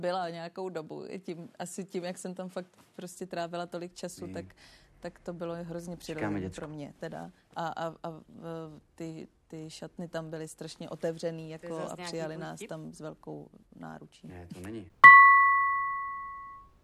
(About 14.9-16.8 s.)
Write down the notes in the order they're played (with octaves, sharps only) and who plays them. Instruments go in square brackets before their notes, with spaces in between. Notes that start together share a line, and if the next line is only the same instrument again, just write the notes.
[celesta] C#6 B6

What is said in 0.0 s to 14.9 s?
byla nějakou dobu. Tím, asi tím, jak jsem tam fakt prostě trávila tolik času, hmm. tak, tak to bylo hrozně přirozené pro mě teda. A, a, a ty, ty šatny tam byly strašně otevřený jako a přijali nás tam s velkou náručí. Ne, to není.